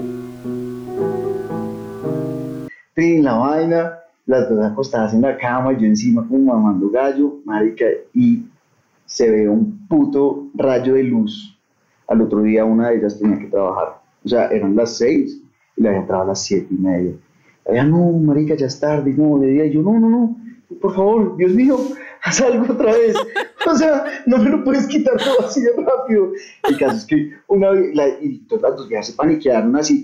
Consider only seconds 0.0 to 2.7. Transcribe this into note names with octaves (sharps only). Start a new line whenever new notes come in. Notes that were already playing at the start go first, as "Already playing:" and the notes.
Already playing: B2 F4
B2
F#4
A2 E3 G4
F#4
G4
A2 E3
C3 D#3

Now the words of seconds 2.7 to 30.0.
Trin, la vaina, las dos acostadas en la cama, yo encima como mamando gallo, marica, y se ve un puto rayo de luz. Al otro día una de ellas tenía que trabajar. O sea, eran las seis y la había entrado a las siete y media. Ella, no, marica, ya es tarde, no, de día. Y yo, no, no, no, por favor, Dios mío, haz algo otra vez. O sea, no me lo puedes quitar todo así de rápido. El caso es que una vez, la, y todas las dos viejas se paniquearon así